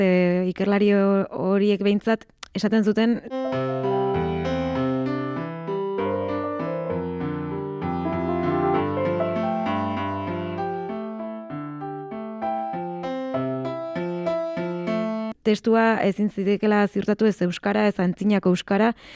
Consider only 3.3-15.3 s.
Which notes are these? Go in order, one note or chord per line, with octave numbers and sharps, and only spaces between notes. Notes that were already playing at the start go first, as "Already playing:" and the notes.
Already playing: C4 C5
E5
C3
F5
G3 F5
G5
E2 A4
C4
C3
D4
E3
G3
G2 A#4
C5
A#4
D5
D4
D5
E3
C5
C5
F2 A#4
D3
G3
F2 G4
E4
F2
F4
D3 F4
G4
G4
G2 A4
C5
F3
E5
A3
G5
G2
G2
F3
G4
A3
E4
D3
G4
A3
E4 G5
F3
C4
C3 E5
E4
F3
E4 E5
F3
A3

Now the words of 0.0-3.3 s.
E, ikerlari horiek behintzat, esaten zuten